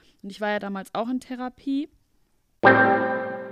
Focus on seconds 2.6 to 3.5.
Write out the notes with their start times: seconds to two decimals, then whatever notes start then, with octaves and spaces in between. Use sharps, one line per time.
2.63 A2 G3 C4